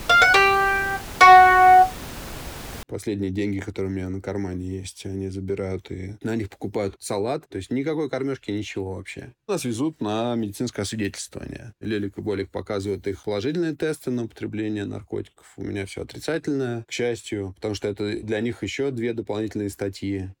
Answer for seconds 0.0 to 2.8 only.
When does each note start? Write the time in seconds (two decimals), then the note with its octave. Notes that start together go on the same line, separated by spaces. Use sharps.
0.09 F5
0.22 F#5
0.34 G4 G5
1.21 F#4 F#5